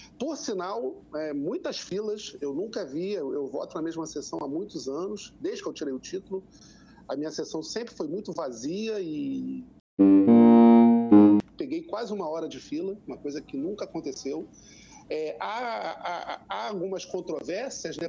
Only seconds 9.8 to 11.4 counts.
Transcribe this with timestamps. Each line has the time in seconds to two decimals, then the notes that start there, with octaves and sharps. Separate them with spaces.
9.99 G2
10.27 A#2
11.12 G#2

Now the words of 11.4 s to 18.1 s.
peguei quase uma hora de fila, uma coisa que nunca aconteceu. É, há, há, há algumas controvérsias, né?